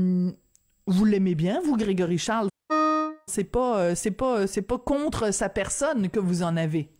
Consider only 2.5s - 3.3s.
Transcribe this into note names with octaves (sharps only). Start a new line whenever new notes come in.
D#4